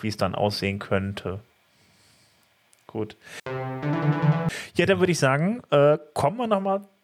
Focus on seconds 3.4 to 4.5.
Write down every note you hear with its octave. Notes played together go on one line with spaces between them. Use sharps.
C3
D3
E3
D3
E3
D3
E3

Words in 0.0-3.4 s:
wie es dann aussehen könnte. Gut.